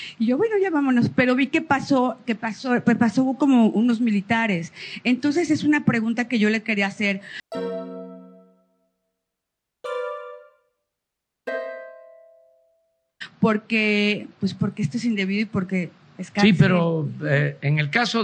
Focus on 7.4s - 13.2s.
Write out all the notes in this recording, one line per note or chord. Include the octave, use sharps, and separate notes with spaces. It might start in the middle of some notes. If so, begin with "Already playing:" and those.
F#3 C4 A#4 E5
B4 C5 D5 D6 F6 A6
C5 D#5 E5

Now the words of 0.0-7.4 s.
Y yo, bueno, ya vámonos, pero vi que pasó, que pasó, pues pasó como unos militares. Entonces es una pregunta que yo le quería hacer